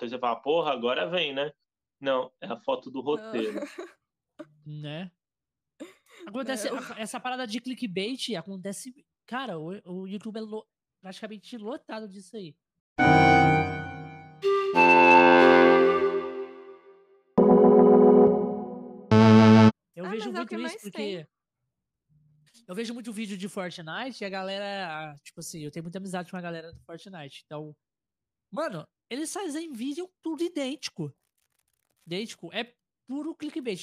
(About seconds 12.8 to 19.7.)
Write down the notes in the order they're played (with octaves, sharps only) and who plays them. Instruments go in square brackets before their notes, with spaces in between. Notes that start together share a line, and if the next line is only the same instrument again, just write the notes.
[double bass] F#2 D#3 [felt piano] C4 E4 [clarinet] F#5 [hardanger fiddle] G5
[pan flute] G4
[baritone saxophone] F2 [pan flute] A5
[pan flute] G4
[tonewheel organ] F#3 G#3 B3
[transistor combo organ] A2